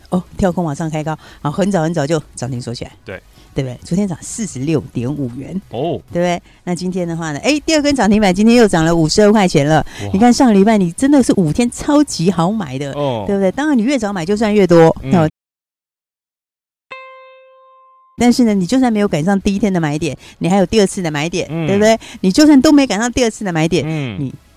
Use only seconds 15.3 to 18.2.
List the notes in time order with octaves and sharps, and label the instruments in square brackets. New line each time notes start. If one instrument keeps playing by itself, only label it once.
[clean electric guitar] C5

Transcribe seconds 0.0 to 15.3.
哦，跳空往上开高，好，很早很早就涨停锁起来，对。对不对？昨天涨四十六点五元哦，对不对？那今天的话呢？哎，第二根涨停板，今天又涨了五十二块钱了。你看上个礼拜你真的是五天超级好买的，哦，对不对？当然你越早买就算越多，嗯、哦。